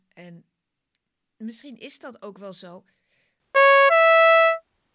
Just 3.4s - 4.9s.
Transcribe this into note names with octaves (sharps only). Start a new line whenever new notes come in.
C#5
E5